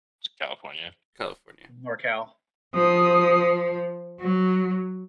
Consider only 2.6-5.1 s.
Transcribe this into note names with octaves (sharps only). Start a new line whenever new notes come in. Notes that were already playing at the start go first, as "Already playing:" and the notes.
F3 D#6
F#3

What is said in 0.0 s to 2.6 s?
California. California. NorCal,